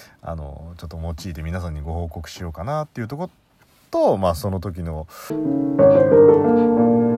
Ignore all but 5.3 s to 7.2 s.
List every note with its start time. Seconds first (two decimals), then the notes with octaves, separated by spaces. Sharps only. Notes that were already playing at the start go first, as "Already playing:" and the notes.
Already playing: D#3 A3
5.45 C#3
5.79 G#1 C#5
5.95 C5
6.11 G2 A#4
6.28 A4
6.44 A#3
6.77 A#2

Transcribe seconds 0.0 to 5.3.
あのちょっと用いて皆さんにご報告しようかなっていうとことまあその時の